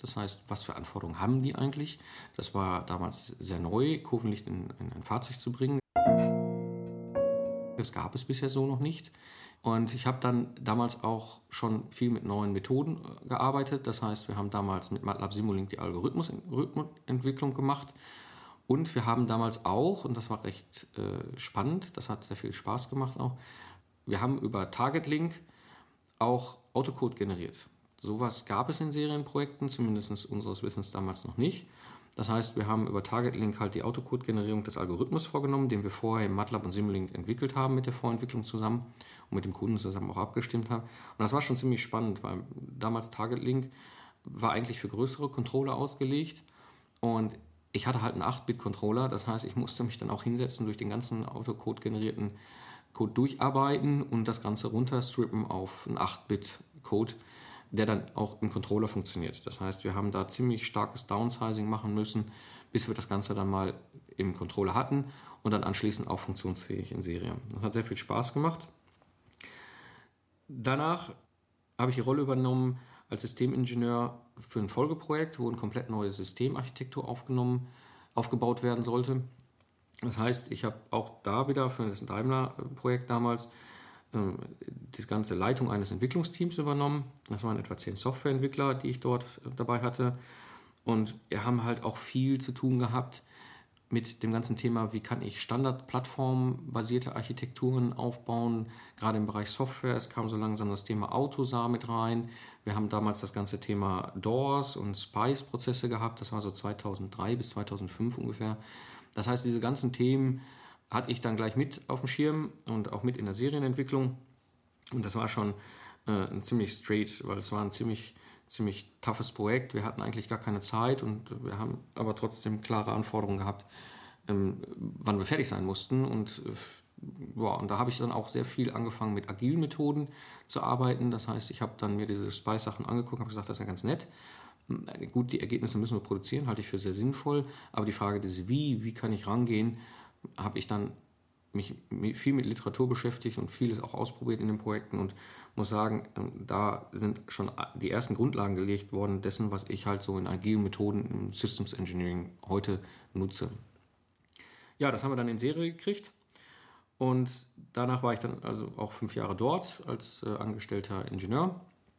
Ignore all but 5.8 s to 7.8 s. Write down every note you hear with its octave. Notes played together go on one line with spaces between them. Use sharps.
F5
A#2 F3 A#3 E5
C#5